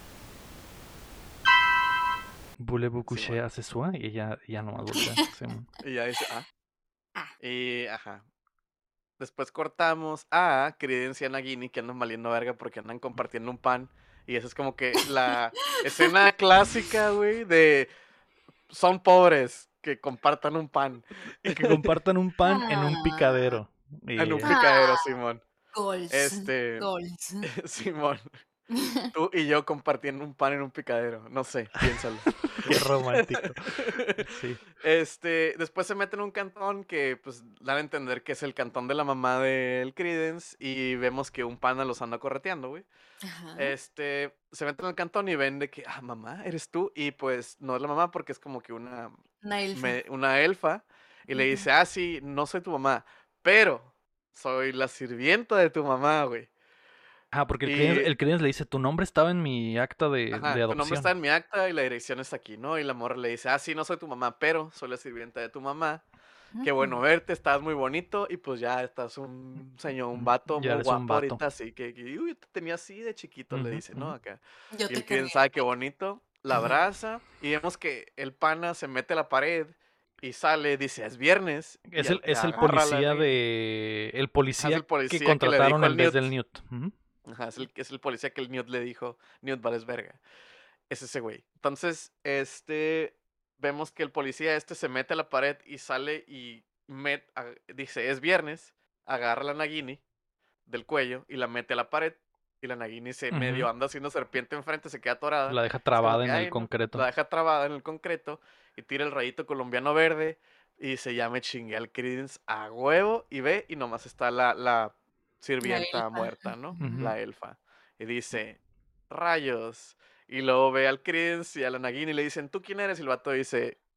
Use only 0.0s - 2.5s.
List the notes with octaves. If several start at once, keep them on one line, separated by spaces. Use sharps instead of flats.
B5 C6 E6 G6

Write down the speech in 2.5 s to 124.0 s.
Voulez-vous coucher Simón. à ce soir? Y ella ya no voltea. Simón. Y ya dice, ah. Ah. Y, ajá. Después cortamos a Credence y a Nagini que andan valiendo verga porque andan compartiendo un pan. Y esa es como que la escena clásica, güey, de son pobres que compartan un pan Y que compartan un pan en un Ah. picadero. Y- en un picadero, Ah. Simón. Goals. Este, Goals. Simón. Tú y yo compartiendo un pan en un picadero. No sé, piénsalo. Qué romántico. Sí. Este, después se meten en un cantón que pues dan a entender que es el cantón de la mamá del Credence y vemos que un pana los anda correteando, güey. Ajá. Este, se meten en el cantón y ven de que, ah, mamá, eres tú. Y pues no es la mamá porque es como que una, Una elfa. me- una elfa. Y le dice, ah, sí, no soy tu mamá, pero soy la sirvienta de tu mamá, güey. Ah, porque el, Y- el le dice, tu nombre estaba en mi acta de, Ajá, de tu nombre adopción. está en mi acta y la dirección está aquí, ¿no? Y la morra le dice, ah, sí, no soy tu mamá, pero soy la sirvienta de tu mamá. Qué bueno verte, estás muy bonito y pues ya estás un señor, un vato Ya muy un guapo vato. ahorita, así que, que, uy, te tenía así de chiquito, le dice, ¿no? Acá. Yo Y el quería. sabe qué bonito, la abraza y vemos que el pana se mete a la pared y sale, dice, es viernes. Es el, es el policía de. El policía, policía que que contrataron al en vez del Newt. Ajá, es el, es el policía que el Newt le dijo, Newt vales verga. Es ese güey. Entonces, este, vemos que el policía este se mete a la pared y sale y met, a- dice, es viernes, agarra a la Nagini del cuello y la mete a la pared. Y la Nagini se medio anda haciendo serpiente enfrente, se queda atorada. La deja trabada que, en "Ay, el no", concreto. La deja trabada en el concreto y tira el rayito colombiano verde y dice, ya me chingué al Credence a huevo y ve y nomás está la, la sirvienta elfa. muerta, ¿no? La elfa. Y dice, rayos. Y luego ve al Credence y a la Nagini y le dicen, ¿tú quién eres? Y el vato dice,